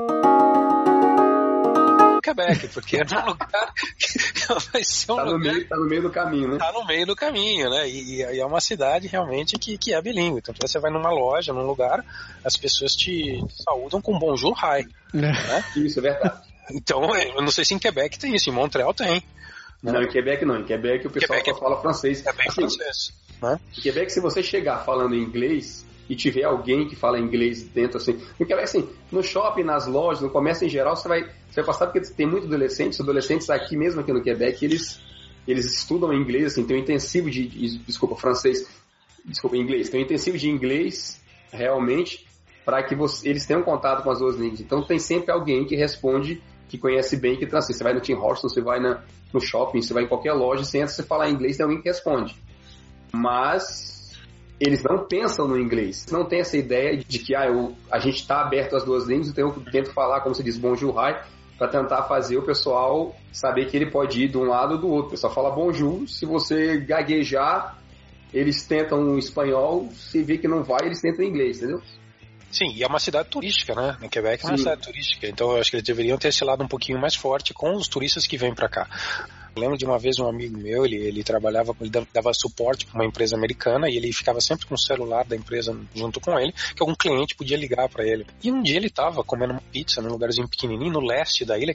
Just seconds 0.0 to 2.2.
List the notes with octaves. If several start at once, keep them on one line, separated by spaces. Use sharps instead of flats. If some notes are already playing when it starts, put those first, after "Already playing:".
Already playing: A#3
D#4
C#4 F#4
D#4
C#4
D#4
C#4 F#4
F#4 A#4
D#4 G#4
A#3
D#4
D#4
D#4 G#4